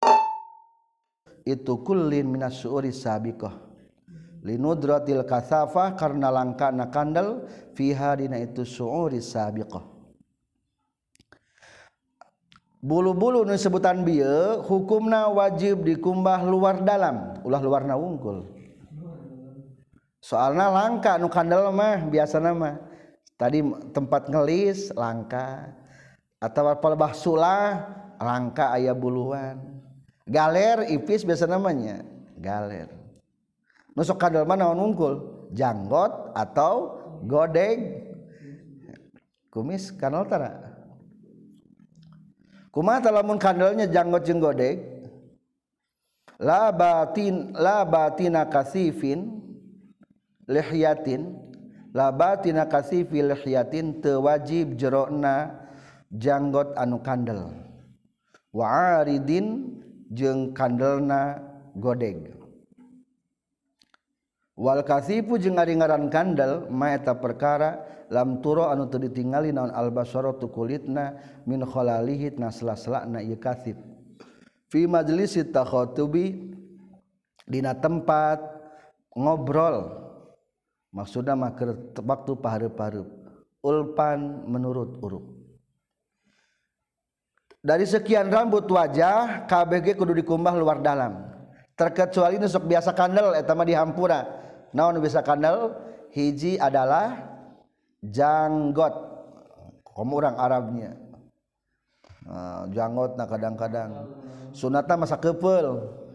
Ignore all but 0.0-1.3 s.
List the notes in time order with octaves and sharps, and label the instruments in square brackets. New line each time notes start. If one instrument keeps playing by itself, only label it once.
[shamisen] A5 A#5